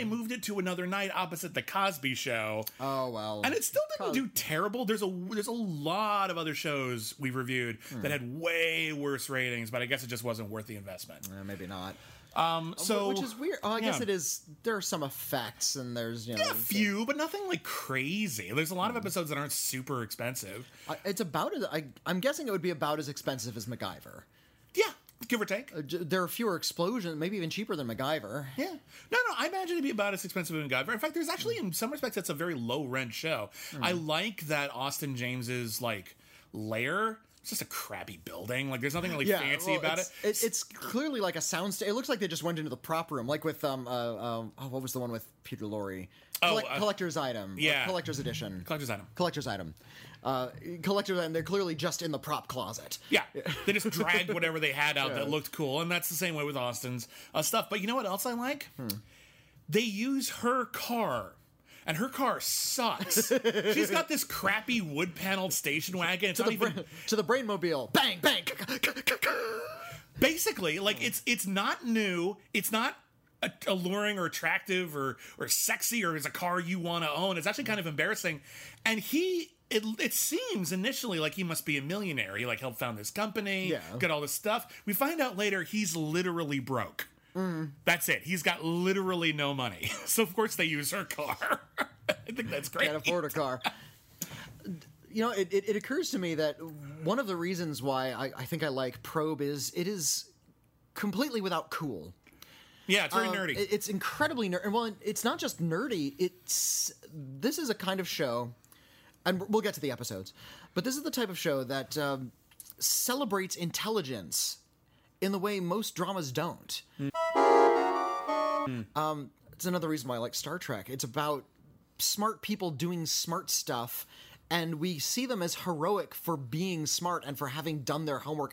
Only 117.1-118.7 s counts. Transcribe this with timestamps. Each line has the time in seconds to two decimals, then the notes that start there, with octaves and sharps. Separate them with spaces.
117.15 E5 B5
117.35 C#4 E4 F4 G4 G#4 A#4
117.75 F#4 A#5
117.95 D6
118.28 D4 D#5 C#6